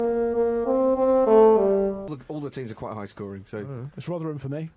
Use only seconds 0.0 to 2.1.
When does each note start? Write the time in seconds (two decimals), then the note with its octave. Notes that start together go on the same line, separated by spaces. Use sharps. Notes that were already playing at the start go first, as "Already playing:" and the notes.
Already playing: A#3
0.36 A#3
0.66 C4
0.97 C4
1.27 A3
1.57 G3